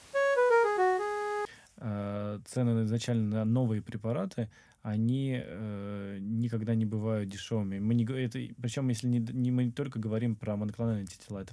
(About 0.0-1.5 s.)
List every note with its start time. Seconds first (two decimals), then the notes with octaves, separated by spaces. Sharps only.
0.15 C#5
0.36 B4
0.50 A#4
0.64 G#4
0.78 F#4
0.99 G#4